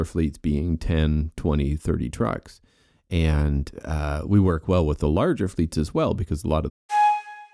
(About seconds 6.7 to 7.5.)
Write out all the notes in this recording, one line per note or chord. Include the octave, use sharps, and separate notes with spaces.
G#5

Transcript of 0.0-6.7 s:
fleets being 10, 20, 30 trucks. And uh, we work well with the larger fleets as well because a lot of